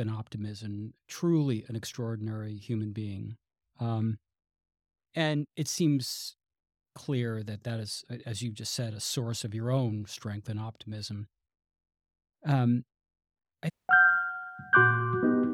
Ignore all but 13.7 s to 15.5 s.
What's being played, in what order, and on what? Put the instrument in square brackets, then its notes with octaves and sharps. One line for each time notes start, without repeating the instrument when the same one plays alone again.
[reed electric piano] F#5 F6 G6
A#2 F#4 C6 D6 F#6 G6
B3 D#4 G4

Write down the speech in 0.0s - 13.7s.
and optimism. Truly an extraordinary human being. Um, and it seems clear that that is, as you just said, a source of your own strength and optimism. Um, I